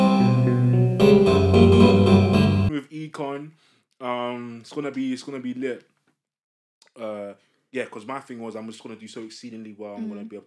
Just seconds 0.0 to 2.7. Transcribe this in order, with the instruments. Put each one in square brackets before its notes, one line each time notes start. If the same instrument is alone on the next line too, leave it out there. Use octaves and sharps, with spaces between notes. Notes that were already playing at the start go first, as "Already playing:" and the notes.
Already playing: [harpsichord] C2 C3 [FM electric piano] C4
[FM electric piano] B2
B2
F#3
[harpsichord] C#2 C#3 [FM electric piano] G3
[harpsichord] C2 C3 [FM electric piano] F#2
[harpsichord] A#1 A#2 [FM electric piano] G3
[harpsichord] A#2
[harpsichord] B1 B2 [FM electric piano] G2
[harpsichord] C2 C3 [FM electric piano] F#3
[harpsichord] D2 D3 [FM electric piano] G2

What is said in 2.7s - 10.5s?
with econ. Um, it's gonna be it's gonna be lit. Uh, yeah, because my thing was I'm just gonna do so exceedingly well. I'm Mm. gonna be able